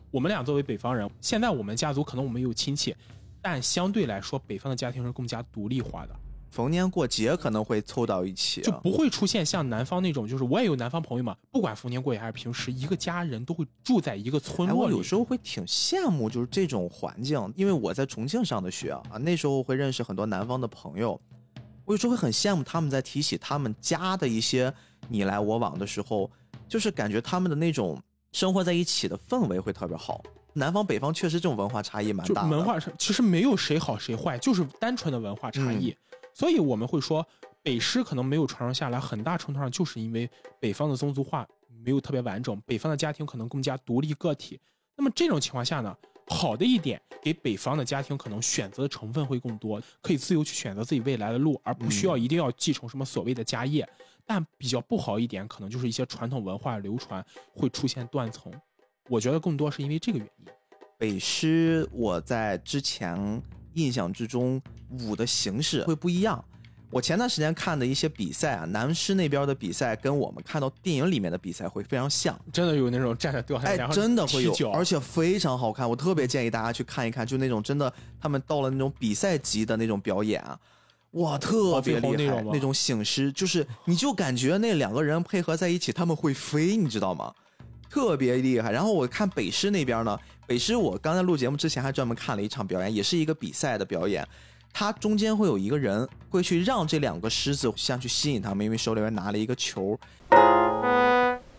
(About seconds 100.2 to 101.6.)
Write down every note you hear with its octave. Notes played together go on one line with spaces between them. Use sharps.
A2 F4 G#4 C5 C#5 A#5
B3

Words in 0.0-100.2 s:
我们俩作为北方人，现在我们家族可能我们有亲戚，但相对来说，北方的家庭是更加独立化的，逢年过节可能会凑到一起、啊，就不会出现像南方那种，就是我也有南方朋友嘛，不管逢年过节还是平时，一个家人都会住在一个村哎，落里。我有时候会挺羡慕，就是这种环境，因为我在重庆上的学啊，那时候会认识很多南方的朋友，我有时候会很羡慕他们在提起他们家的一些你来我往的时候，就是感觉他们的那种生活在一起的氛围会特别好。南方北方确实这种文化差异蛮大的，文化上其实没有谁好谁坏，就是单纯的文化差异。所以我们会说，北师可能没有传承下来，很大程度上就是因为北方的宗族化没有特别完整，北方的家庭可能更加独立个体。那么这种情况下呢，好的一点，给北方的家庭可能选择的成分会更多，可以自由去选择自己未来的路，而不需要一定要继承什么所谓的家业。但比较不好一点，可能就是一些传统文化流传会出现断层。我觉得更多是因为这个原因。北师，我在之前印象之中，舞的形式会不一样。我前段时间看的一些比赛啊，南师那边的比赛跟我们看到电影里面的比赛会非常像，真的有那种站着掉下来，真的会有，而且非常好看。我特别建议大家去看一看，就那种真的他们到了那种比赛级的那种表演啊，哇，特别厉害那种醒狮，就是你就感觉那两个人配合在一起，他们会飞，你知道吗？特别厉害。然后我看北师那边呢，北师我刚才录节目之前还专门看了一场表演，也是一个比赛的表演。它中间会有一个人会去让这两个狮子像去吸引他们，因为手里面拿了一个球。